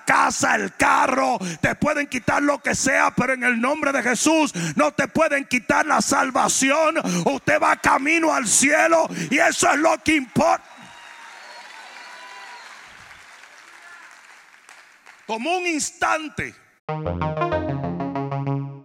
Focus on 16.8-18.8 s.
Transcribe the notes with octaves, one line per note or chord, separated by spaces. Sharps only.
D#3
F2
D#3
D#3 F4
F2 D#4
C#3
F2
C#3
C#3
C#3
C#3